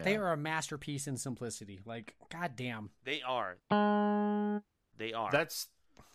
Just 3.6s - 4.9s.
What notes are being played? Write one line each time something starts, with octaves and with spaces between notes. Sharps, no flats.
G#3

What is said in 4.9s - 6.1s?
They are. that's